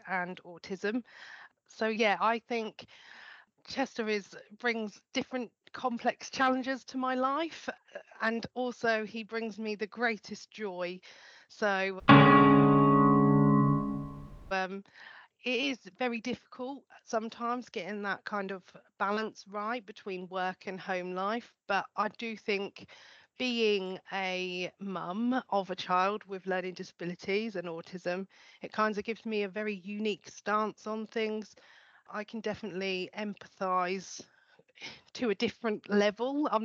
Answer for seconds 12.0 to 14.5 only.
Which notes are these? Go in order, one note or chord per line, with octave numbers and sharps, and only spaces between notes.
D3 G#3 C#4